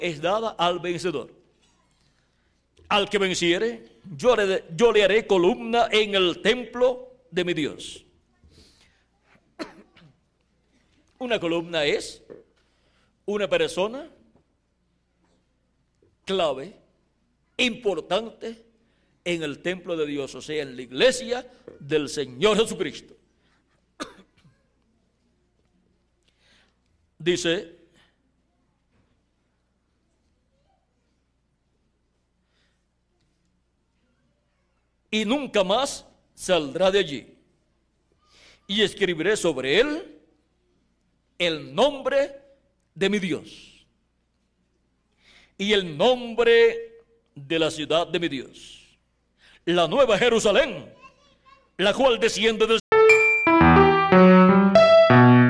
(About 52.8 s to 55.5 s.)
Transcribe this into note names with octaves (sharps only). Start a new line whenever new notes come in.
A4
D7
E4
E2
G4
F#3
G3
E5
B2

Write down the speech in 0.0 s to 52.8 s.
es dada al vencedor. Al que venciere, yo le, haré columna en el templo de mi Dios. Una columna es una persona clave, importante en el templo de Dios, o sea, en la iglesia del Señor Jesucristo. Dice, y nunca más saldrá de allí. Y escribiré sobre él el nombre de mi Dios y el nombre de la ciudad de mi Dios, la nueva Jerusalén, la cual desciende del